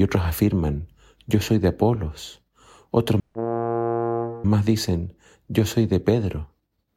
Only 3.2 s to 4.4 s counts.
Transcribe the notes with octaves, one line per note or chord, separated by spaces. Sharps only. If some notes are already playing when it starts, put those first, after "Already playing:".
A#2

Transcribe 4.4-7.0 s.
más dicen, yo soy de Pedro.